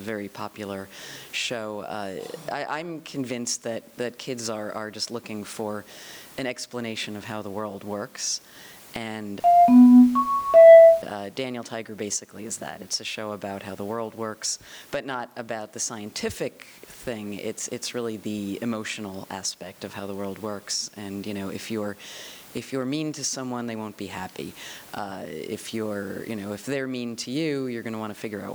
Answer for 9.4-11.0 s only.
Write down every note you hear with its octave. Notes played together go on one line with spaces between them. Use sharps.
F5
B3
C#6
E5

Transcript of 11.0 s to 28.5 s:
uh, Daniel Tiger basically is that. It's a show about how the world works, but not about the scientific thing. It's it's really the emotional aspect of how the world works. And you know, if you're if you're mean to someone, they won't be happy. Uh, if you're, you know, if they're mean to you, you're going to want to figure out